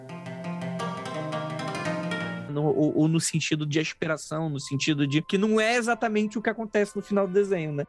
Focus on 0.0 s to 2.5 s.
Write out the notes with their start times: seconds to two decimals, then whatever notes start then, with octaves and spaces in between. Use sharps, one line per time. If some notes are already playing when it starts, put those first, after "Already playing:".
Already playing: C3
0.09 F3
0.26 C3
0.44 F3
0.61 C3
0.79 G3 A#3
0.97 C3
1.05 C4
1.14 D#3
1.32 D#3 A#3
1.50 C3
1.59 C4
1.68 G3
1.75 F4
1.85 F3 D#4
2.03 F3
2.11 A#4
2.20 A#2